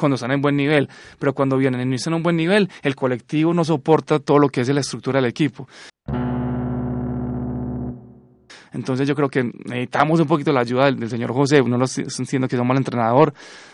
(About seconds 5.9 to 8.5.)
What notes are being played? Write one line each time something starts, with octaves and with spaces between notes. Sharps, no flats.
C#2 B2